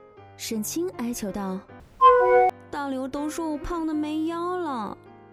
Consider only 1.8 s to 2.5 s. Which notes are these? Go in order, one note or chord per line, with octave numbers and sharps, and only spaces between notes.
B4 C6
F#4 F#5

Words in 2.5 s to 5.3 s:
：“大刘都说我胖的没腰了。”